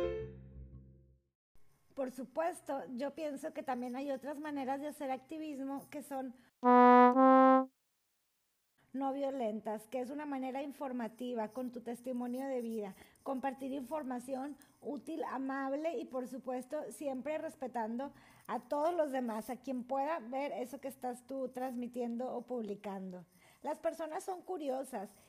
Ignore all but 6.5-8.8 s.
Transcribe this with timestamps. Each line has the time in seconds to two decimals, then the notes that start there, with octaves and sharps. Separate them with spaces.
6.65 B3
7.15 C4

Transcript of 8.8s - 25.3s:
no violentas, que es una manera informativa con tu testimonio de vida, compartir información útil, amable y por supuesto siempre respetando a todos los demás, a quien pueda ver eso que estás tú transmitiendo o publicando. Las personas son curiosas